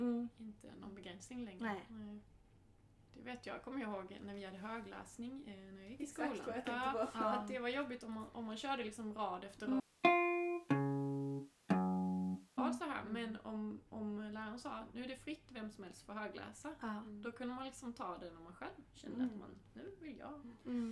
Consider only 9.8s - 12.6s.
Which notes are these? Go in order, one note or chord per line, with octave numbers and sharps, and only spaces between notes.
F4
C#3
F#2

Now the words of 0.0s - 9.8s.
Mm. inte någon begränsning längre. Nej. Det vet jag, kommer jag ihåg när vi hade högläsning eh, när jag gick i Exakt skolan. vad jag tänkte på. ja, att det var jobbigt om man, om man körde liksom rad efter Mm.